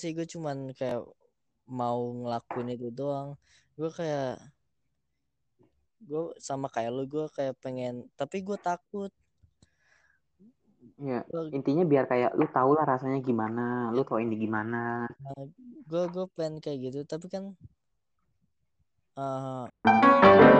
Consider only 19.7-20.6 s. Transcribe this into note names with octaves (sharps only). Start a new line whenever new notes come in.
A2 G5
B3 C#4
G2 G4 D5 C#6
D3 G3 A3 B3 C4 D#4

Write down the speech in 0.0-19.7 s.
sih. Gue cuman kayak mau ngelakuin itu doang. Gue kayak gue sama kayak lu gue kayak pengen tapi gue takut ya gue intinya biar kayak lu tau lah rasanya gimana lu tau ini gimana. Gue gue pengen kayak gitu tapi kan